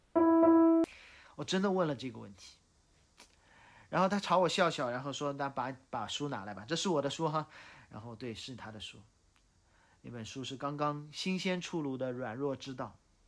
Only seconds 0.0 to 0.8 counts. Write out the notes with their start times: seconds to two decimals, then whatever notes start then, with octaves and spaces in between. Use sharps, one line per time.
0.16 E4
0.43 E4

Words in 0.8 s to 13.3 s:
我真的问了这个问题。然后他朝我笑笑，然后说：“那把把书拿来吧，这是我的书哈。”然后对，是他的书。那本书是刚刚新鲜出炉的《软弱之道》。